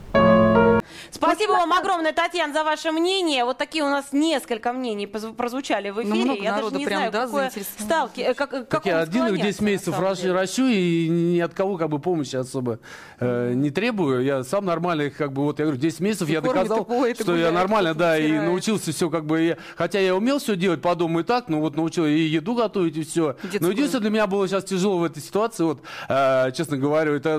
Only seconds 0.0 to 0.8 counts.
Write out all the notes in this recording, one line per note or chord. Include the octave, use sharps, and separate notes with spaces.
A2 F3 C#5
A#4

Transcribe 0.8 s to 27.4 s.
Спасибо вам огромное, Татьяна, за ваше мнение. Вот такие у нас несколько мнений прозвучали в Ну, эфире. много Я даже народу не прям, знаю, да, какое ставки, э, как, как Так я он один их 10 склоняется, на месяцев ращу, и ни от кого как бы помощи особо э, не требую. Я сам нормально их как бы вот я говорю 10 месяцев я кормит, доказал, поет, что я гуляет, нормально и да и научился все как бы я- хотя я умел все делать по дому и так, но вот научил и еду готовить и все. Детскую. Но единственное для меня было сейчас тяжело в этой ситуации вот э, честно говорю это